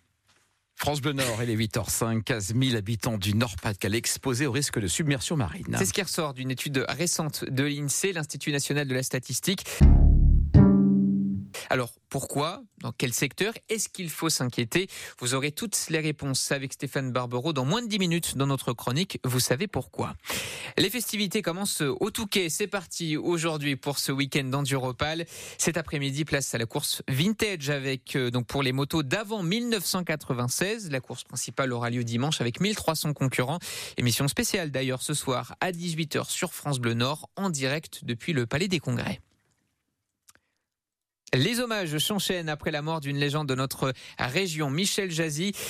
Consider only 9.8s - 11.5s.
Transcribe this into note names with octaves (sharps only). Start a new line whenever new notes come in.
D1 C#2
G2 C#3 G3